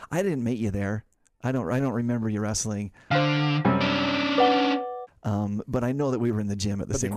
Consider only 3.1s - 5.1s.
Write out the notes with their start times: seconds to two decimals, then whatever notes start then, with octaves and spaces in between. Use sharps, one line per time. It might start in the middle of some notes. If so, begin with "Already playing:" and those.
3.11 D3 C5 F5
3.65 F#2 C3 G3
3.81 C#4 D4
4.38 B4 D5 F#5 G7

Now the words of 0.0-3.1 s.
I didn't meet you there. I don't. I don't remember you wrestling.